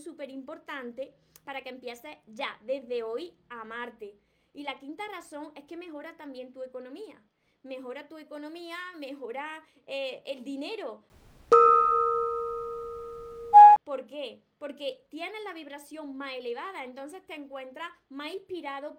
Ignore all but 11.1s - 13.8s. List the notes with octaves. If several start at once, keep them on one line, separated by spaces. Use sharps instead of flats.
A#4 D#6 E6
G#5